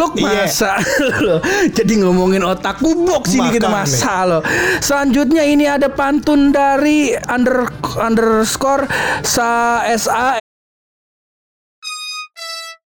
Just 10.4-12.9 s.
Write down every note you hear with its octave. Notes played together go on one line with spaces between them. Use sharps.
D#6
E5